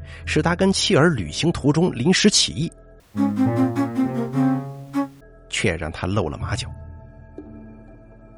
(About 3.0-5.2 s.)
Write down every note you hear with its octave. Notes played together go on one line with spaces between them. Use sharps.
G#2 C#4
C4
A#2
C4
A#2 C#4
C4
C3
A#3
C#3 C4
C#4